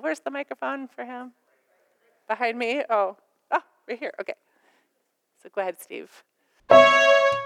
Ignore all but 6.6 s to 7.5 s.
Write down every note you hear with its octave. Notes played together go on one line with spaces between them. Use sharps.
C#5 E5